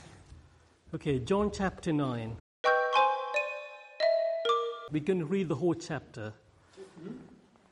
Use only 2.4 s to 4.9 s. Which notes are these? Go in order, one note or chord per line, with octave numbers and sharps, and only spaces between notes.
B4 D#5 G5 C#6 E6 G6
C5 G#5 C6 C#6
D5 D#7
D#5 E5
A#4 D6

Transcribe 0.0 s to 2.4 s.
Okay, John chapter 9.